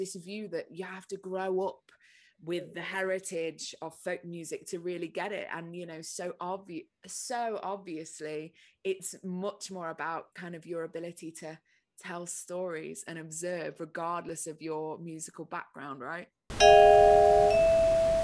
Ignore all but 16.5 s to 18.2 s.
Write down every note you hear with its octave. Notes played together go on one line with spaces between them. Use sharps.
G#4 D#5 F5 G5
E5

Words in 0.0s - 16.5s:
this view that you have to grow up with the heritage of folk music to really get it. And you know so obvious so obviously it's much more about kind of your ability to tell stories and observe regardless of your musical background right?